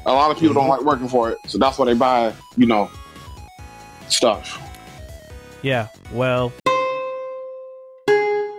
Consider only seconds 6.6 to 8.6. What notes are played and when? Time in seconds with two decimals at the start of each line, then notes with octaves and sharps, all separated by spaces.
6.66 C5
8.08 G#4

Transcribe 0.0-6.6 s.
A lot of people don't like working for it, so that's why they buy, you know, stuff. Yeah, well,